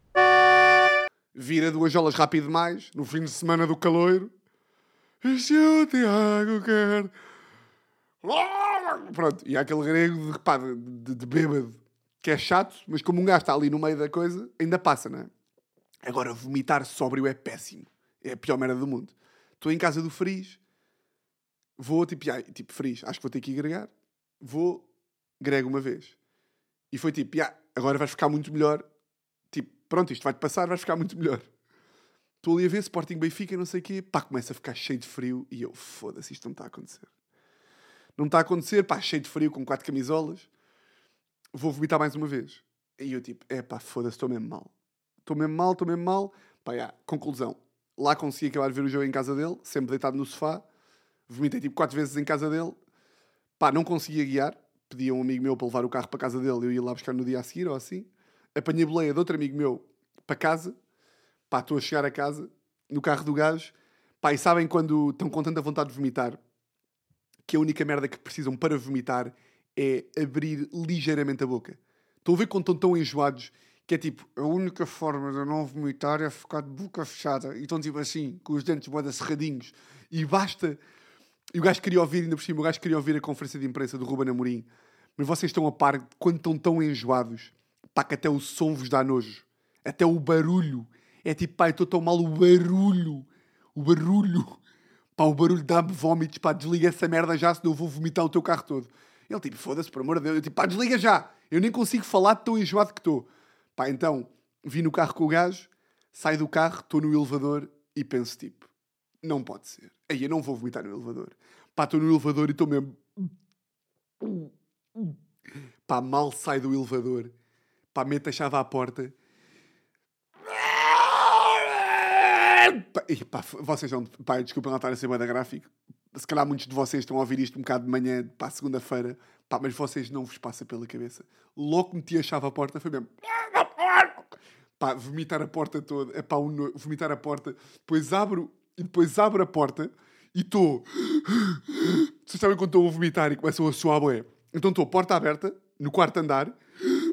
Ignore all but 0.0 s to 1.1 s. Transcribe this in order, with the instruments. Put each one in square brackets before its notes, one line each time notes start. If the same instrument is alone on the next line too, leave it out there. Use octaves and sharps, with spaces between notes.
[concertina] F#4 [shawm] D5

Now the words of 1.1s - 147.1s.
vira duas jolas rápido demais, no fim de semana do caloiro. E se o Tiago quer Pronto, e há aquele grego de, pá, de, de, de bêbado que é chato, mas como um gajo está ali no meio da coisa, ainda passa, não é? Agora, vomitar sóbrio é péssimo. É a pior merda do mundo. Estou em casa do Fris, vou tipo, ai, tipo, Fris, acho que vou ter que ir gregar. Vou, grego uma vez. E foi tipo, yeah, agora vais ficar muito melhor. Tipo, pronto, isto vai-te passar, vais ficar muito melhor. Estou ali a ver Sporting Benfica, não sei o quê. Pá, começa a ficar cheio de frio e eu, foda-se, isto não está a acontecer. Não está a acontecer, pá, cheio de frio, com quatro camisolas. Vou vomitar mais uma vez. E eu tipo, é pá, foda-se, estou mesmo mal. Estou mesmo mal, estou mesmo mal. Pá, yeah, conclusão. Lá consegui acabar de ver o jogo em casa dele, sempre deitado no sofá. Vomitei tipo quatro vezes em casa dele. Pá, não conseguia guiar. Pedi a um amigo meu para levar o carro para casa dele. Eu ia lá buscar no dia a seguir ou assim. Apanhei a boleia de outro amigo meu para casa. Pá, estou a chegar a casa, no carro do gajo. Pá, e sabem quando estão com tanta vontade de vomitar, que a única merda que precisam para vomitar é abrir ligeiramente a boca. Estão a ver quando estão tão enjoados que é tipo, a única forma de não vomitar é ficar de boca fechada. E estão tipo assim, com os dentes boeda cerradinhos. E basta. E o gajo queria ouvir, ainda por cima, o gajo queria ouvir a conferência de imprensa do Ruben Amorim. Mas vocês estão a par quando estão tão enjoados, pá, que até o som vos dá nojo. Até o barulho. É tipo, pá, estou tão mal, o barulho. O barulho. Pá, o barulho dá-me vómitos, pá, desliga essa merda já, senão eu vou vomitar o teu carro todo. Ele tipo, foda-se, por amor de Deus. Eu tipo, pá, desliga já. Eu nem consigo falar de tão enjoado que estou. Pá, então, vi no carro com o gajo, saio do carro, estou no elevador e penso tipo, não pode ser. Aí eu não vou vomitar no elevador. Pá, estou no elevador e estou mesmo... Pá, mal sai do elevador. Pá, meto a chave à porta. Pá, e, pá, vocês vão... Pá, desculpem lá estar a ser bem da gráfico. Se calhar muitos de vocês estão a ouvir isto um bocado de manhã, pá, segunda-feira. Pá, mas vocês não vos passa pela cabeça. Logo meti a chave à porta, foi mesmo... Pá, vomitar a porta toda. É pá, um no... vomitar a porta. Depois abro... E depois abro a porta e estou... Vocês sabem quando estou a vomitar e começam a suar bué? Então estou, porta aberta, no quarto andar.